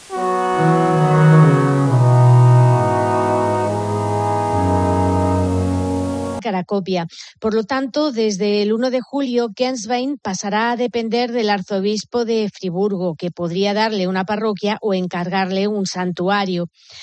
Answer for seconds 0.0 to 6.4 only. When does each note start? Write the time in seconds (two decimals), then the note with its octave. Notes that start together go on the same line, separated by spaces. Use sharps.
0.12 F#3 B3 F#4
0.56 E3
1.00 D#3
1.44 C#3
1.87 B2 E3 B3 D#4 F#4
2.75 G#2
3.63 E3 B3 D#4 G#4
4.51 F#2
5.39 B2 A#3 C#4